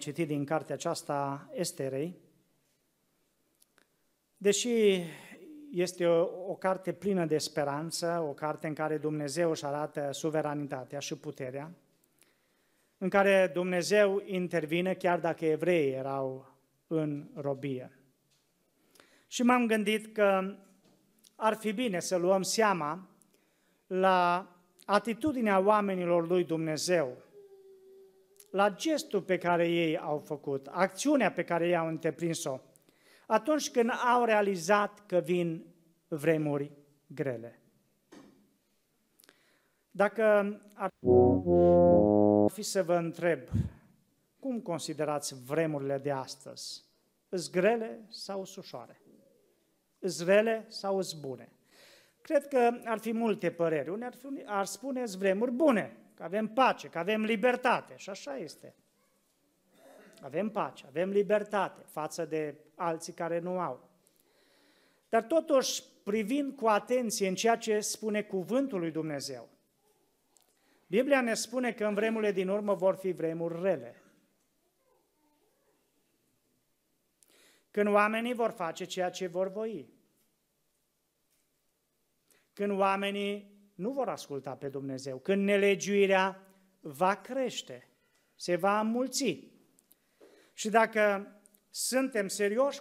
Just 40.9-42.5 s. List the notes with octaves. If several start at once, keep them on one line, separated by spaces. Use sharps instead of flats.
F#2 B2 F#3
F2 F3
G#2